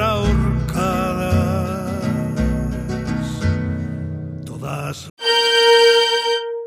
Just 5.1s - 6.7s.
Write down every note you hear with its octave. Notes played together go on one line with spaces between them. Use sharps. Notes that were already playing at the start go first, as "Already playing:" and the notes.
A#4 G6